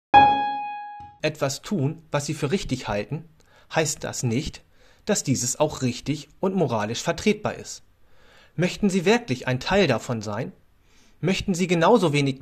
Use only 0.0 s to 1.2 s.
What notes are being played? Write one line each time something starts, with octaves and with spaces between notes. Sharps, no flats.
G#5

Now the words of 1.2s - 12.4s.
etwas tun, was sie für richtig halten, heißt das nicht, dass dieses auch richtig und moralisch vertretbar ist. Möchten Sie wirklich ein Teil davon sein? Möchten Sie genauso wenig